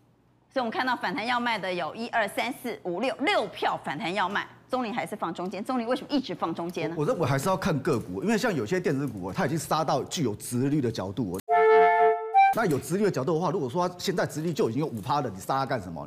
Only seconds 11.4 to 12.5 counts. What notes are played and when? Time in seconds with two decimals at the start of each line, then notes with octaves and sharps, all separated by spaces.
11.49 A4 F5
12.34 G5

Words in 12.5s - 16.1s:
那有殖率的角度的话，如果说它现在殖率就已经有五趴了，你杀它干什么？